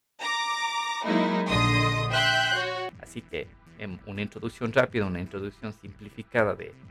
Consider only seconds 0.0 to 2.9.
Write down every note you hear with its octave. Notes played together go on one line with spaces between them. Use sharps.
A#5 D6
F#3 G#3 A#3 D#4 E4
A#1 D3 D#5 C6 D#6
E5 G5 C6 F#6 G6
F#4 C#5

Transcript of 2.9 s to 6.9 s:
Así que, en una introducción rápida, una introducción simplificada de,